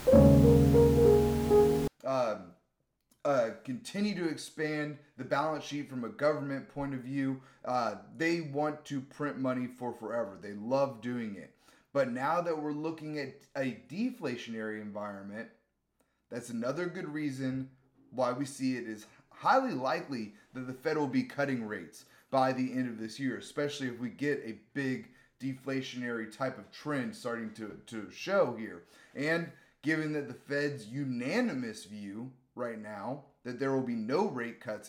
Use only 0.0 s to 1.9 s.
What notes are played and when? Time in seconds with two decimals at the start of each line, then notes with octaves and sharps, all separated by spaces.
0.07 C5
0.12 D#2 C#3 G#3 C#4 C#5
0.43 A#4
0.74 A#4
0.97 A#4
1.05 G#4
1.50 G#4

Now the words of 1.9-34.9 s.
um, uh, continue to expand the balance sheet from a government point of view. Uh, they want to print money for forever. They love doing it. But now that we're looking at a deflationary environment, that's another good reason why we see it is highly likely that the Fed will be cutting rates by the end of this year, especially if we get a big deflationary type of trend starting to, to show here. And given that the Fed's unanimous view right now that there will be no rate cuts